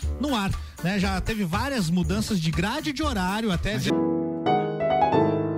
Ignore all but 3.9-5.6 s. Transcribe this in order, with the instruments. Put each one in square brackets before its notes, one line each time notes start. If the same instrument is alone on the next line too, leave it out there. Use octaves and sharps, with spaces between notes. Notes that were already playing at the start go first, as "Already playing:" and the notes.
Already playing: [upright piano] F#2 E3 G#3 B3 E4 E5
D#3 G#3 D#4 F#5
E5
F#5
G#5
G#2 D#3 A3 E4 A5